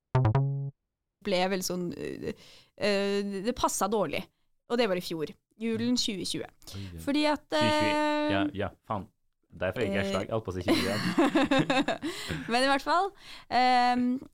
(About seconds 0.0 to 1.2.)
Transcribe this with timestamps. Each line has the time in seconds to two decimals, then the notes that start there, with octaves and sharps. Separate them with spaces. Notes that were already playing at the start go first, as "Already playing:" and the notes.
0.15 C3
0.25 A2
0.35 C#3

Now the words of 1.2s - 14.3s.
ble veldig sånn uh, uh, Det passa dårlig. Og det var i fjor. Julen 2020. Fordi at 2020. øh, Ja, ja, faen. Derfor fikk jeg Eh. slag. Jeg holdt på å si 20 igjen. Men i hvert fall. Um,